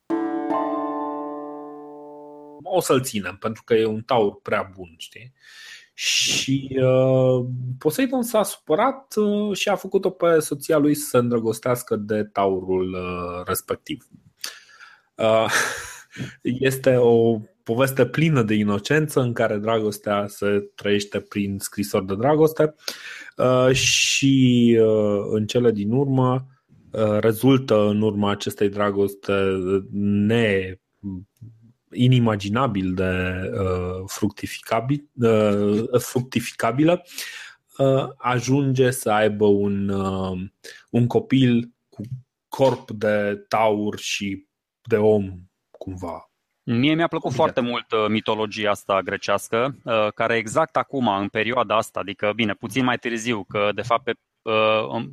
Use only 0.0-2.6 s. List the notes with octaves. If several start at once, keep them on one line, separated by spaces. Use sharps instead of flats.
D3 E4
D#4 E5 G5 A5 C6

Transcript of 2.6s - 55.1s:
o să-l ținem pentru că e un taur prea bun, știi? Și uh, Poseidon s-a supărat uh, și a făcut-o pe soția lui să se îndrăgostească de taurul uh, respectiv. Uh, este o poveste plină de inocență în care dragostea se trăiește prin scrisori de dragoste uh, și uh, în cele din urmă uh, rezultă în urma acestei dragoste ne inimaginabil de fructificabil, fructificabilă ajunge să aibă un, un copil cu corp de taur și de om cumva Mie mi-a plăcut Bine. foarte mult uh, mitologia asta grecească, uh, care exact acum, în perioada asta, adică, bine, puțin mai târziu, că de fapt pe uh,